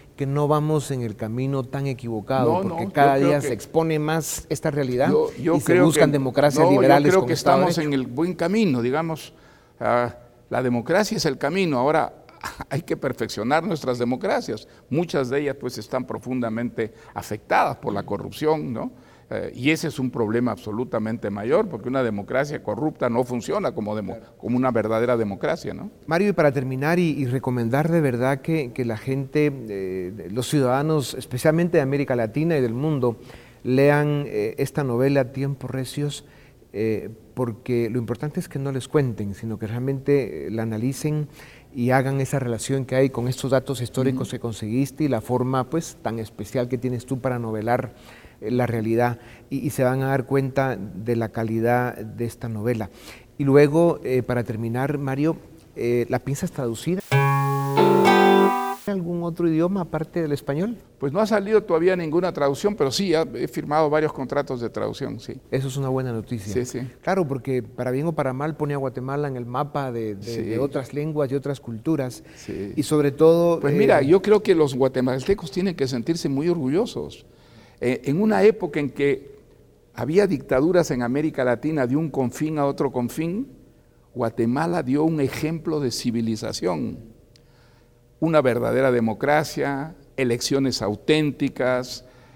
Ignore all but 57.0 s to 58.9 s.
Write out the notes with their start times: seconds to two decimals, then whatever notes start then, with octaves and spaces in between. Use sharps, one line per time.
57.12 C#3
57.77 G3 F4 A4
58.05 B3 G4